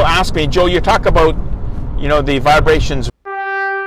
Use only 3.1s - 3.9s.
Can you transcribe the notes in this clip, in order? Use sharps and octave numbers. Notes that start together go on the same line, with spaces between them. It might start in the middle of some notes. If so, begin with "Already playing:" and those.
G4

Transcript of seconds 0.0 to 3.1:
ask me, Joe, you talk about, you know, the Vibrations